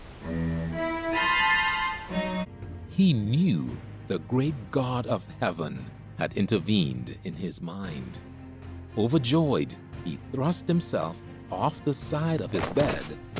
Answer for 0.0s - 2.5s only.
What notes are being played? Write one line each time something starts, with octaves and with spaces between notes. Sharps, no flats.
E2
E4
A5 B5 C6 D#6 F6 G6
F#3 D#4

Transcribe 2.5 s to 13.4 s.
He knew the great God of heaven had intervened in his mind. Overjoyed, he thrust himself off the side of his bed,